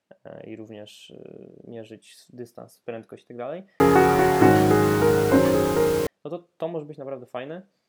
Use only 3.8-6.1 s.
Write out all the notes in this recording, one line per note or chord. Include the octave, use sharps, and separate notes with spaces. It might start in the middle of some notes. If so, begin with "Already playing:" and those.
Already playing: F#2 C#3 F3 G#4 A#4
F#4
F#4
G#2 D#3 F#3 F#4
G#4
A#4
F#2 D#3 F#3 C5
G#4
A#4